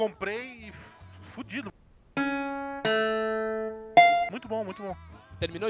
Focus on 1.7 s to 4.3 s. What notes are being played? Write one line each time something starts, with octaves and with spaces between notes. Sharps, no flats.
C#4
A3
F5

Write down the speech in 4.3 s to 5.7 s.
muito bom, muito bom. terminou